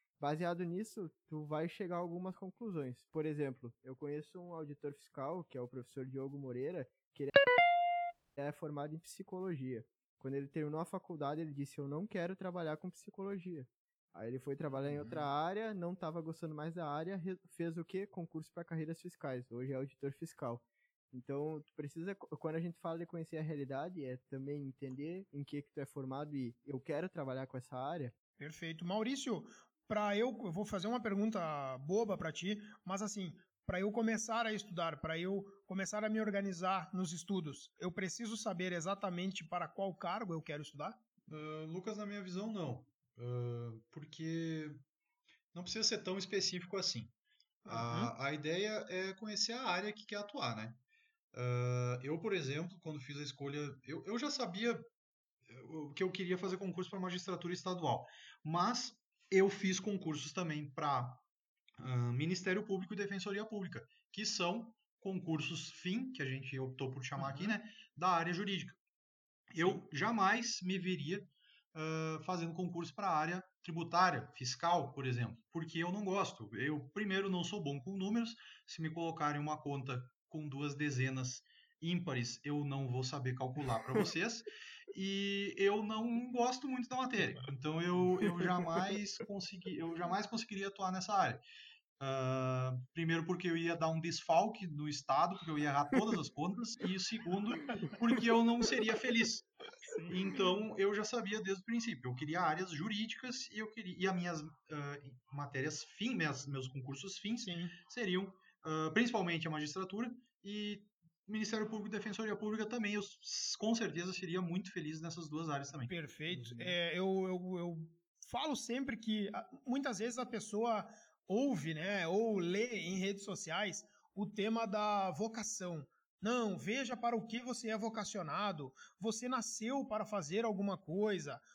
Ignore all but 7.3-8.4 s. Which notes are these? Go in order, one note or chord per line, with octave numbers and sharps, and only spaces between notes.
C#5
B4
F5